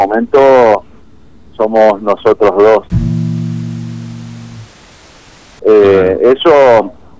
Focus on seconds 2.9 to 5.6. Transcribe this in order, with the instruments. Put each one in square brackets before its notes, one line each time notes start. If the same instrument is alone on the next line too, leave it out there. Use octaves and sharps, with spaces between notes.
[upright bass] A#2 E3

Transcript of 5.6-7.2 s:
Eh, Eso